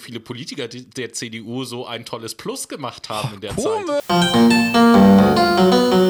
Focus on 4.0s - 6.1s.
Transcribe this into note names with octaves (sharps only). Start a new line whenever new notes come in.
F3
G5
A#2
A5
A#3
G2
D2
F4
F#3
B3
F#3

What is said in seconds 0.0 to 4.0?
viele Politiker der CDU so ein tolles Plus gemacht haben in der Komisch, Zeit?